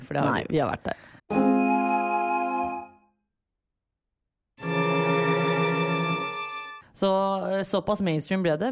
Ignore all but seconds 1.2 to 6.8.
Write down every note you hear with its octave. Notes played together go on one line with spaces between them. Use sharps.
G#3 C4 F4 G#5
C#3 E3 F3 C#4 A#4 A5 D6